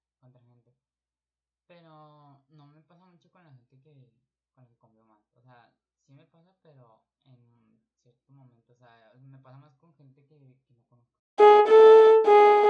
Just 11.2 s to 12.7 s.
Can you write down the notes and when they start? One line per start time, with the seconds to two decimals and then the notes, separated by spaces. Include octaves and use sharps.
11.39 G#4
11.68 A4
12.27 G#4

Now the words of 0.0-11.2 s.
contra gente. Pero no me pasa mucho con la gente que con la que convivo más. O sea, sí me pasa, pero en cierto momento. O sea, me pasa más con gente que, que no conozco.